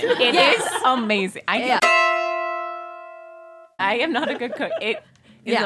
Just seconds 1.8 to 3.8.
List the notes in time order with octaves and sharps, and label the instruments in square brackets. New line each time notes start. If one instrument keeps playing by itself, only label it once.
[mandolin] F4 E5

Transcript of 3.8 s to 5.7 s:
I am not a good cook. It is Yeah.